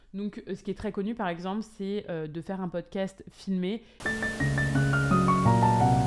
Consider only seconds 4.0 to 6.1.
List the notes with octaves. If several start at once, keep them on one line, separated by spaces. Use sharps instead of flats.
A3 A6
A6
C#2 A#6
A6
C#3 F#6
F6
F#3 D#6
C#6
A#2 A#5
A5
C2 F#5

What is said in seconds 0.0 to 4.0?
Donc euh, ce qui est très connu par exemple c'est euh, de faire un podcast filmé